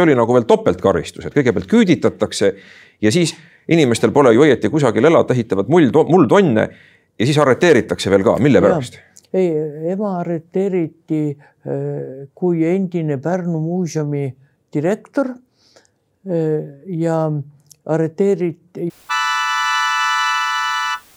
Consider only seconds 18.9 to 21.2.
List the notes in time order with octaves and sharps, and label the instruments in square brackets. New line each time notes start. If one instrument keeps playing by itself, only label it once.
[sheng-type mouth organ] A5 B5 D6 E6 F#6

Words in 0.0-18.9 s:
oli nagu veel topeltkaristus, et kõigepealt küüditatakse ja siis inimestel pole ju õieti kusagil elada, ehitavad muld, muldonne ja siis arreteeritakse veel ka, mille pärast? ei, ema arreteeriti äh, kui endine Pärnu muuseumi direktor äh, ja arreteeriti